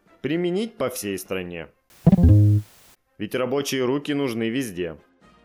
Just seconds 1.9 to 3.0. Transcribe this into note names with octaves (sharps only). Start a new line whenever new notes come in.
E3
G3
F3
E2
G#2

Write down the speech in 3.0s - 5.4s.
Ведь рабочие руки нужны везде.